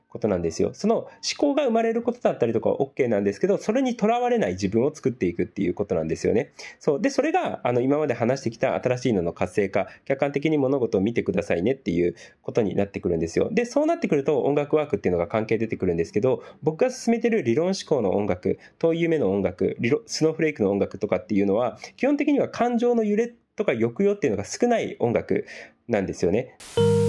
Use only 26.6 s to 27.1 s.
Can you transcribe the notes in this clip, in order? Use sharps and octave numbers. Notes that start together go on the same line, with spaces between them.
G#2 D#3 G3 A#4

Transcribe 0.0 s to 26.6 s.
ことなんですよ。その思考が生まれることだったりとかは OK なんですけど、それにとらわれない自分を作っていくっていうことなんですよね。そう。で、それが、あの、今まで話してきた新しいのの活性化、客観的に物事を見てくださいねっていうことになってくるんですよ。で、そうなってくると音楽ワークっていうのが関係出てくるんですけど、僕が進めてる理論思考の音楽、遠い夢の音楽、スノーフレークの音楽とかっていうのは、基本的には感情の揺れとか抑揚っていうのが少ない音楽なんですよね。